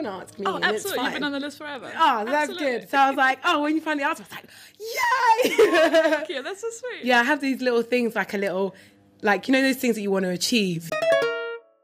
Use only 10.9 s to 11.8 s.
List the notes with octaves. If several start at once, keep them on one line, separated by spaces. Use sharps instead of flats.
D#5
E5
C#5
A#4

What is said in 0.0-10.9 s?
to ask me. Oh, and it's absolutely. You've been on the list forever. Oh, that's Absolutely. good. So I was like, oh, when you finally asked, I was like, yay! Thank you. That's so sweet. yeah, I have these little things, like a little, like you know those things that you want to achieve.